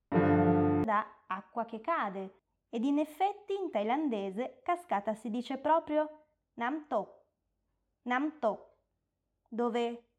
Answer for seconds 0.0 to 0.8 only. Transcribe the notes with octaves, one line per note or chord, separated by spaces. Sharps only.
G2 D3 F3